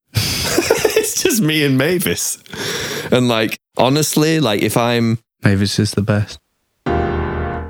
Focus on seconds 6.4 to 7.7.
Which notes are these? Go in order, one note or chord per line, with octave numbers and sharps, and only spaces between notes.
E1 D#2 F4 G4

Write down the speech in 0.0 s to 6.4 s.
it's just me and Mavis. And like honestly, like if I'm Mavis is the best.